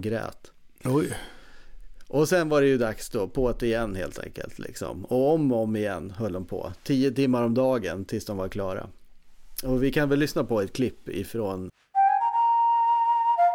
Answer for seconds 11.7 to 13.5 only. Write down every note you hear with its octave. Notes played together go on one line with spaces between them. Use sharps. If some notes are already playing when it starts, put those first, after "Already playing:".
G5
G#5
A#5
A#5
F5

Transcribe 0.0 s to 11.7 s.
grät. Oj. Och sen var det ju dags då, på det igen helt enkelt. Liksom. Och om och om igen höll de på. Tio timmar om dagen tills de var klara. Och vi kan väl lyssna på ett klipp ifrån